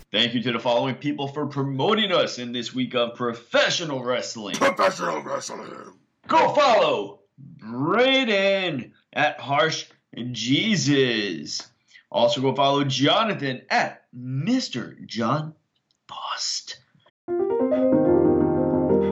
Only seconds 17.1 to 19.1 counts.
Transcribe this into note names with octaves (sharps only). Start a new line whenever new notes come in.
F4
G4
A#4
C4 C5
D#5
C4
C5
D#3 D#4
F2 F4
G4
D#3
D#3
C4
F2
G3 A#4